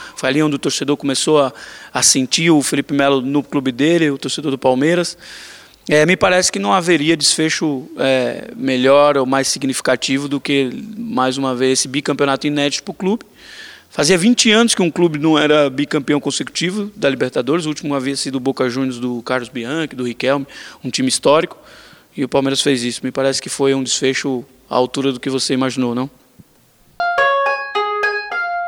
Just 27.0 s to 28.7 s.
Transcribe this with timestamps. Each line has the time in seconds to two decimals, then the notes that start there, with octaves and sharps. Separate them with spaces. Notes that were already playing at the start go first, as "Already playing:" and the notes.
Already playing: F5
27.18 C#5
27.46 G#5
27.75 G#4
28.03 G#5
28.32 F5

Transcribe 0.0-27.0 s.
Foi ali onde o torcedor começou a, a sentir o Felipe Melo no clube dele, o torcedor do Palmeiras. É, me parece que não haveria desfecho é, melhor ou mais significativo do que, mais uma vez, esse bicampeonato inédito para o clube. Fazia 20 anos que um clube não era bicampeão consecutivo da Libertadores. O último havia sido o Boca Juniors do Carlos Bianchi, do Riquelme, um time histórico. E o Palmeiras fez isso. Me parece que foi um desfecho à altura do que você imaginou, não?